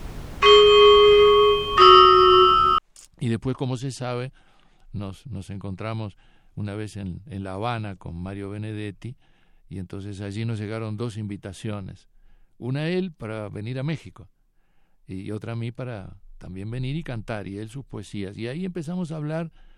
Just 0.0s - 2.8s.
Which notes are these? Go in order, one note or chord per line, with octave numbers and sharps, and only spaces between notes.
G#4 C#6 G7
F#4 D#6 E6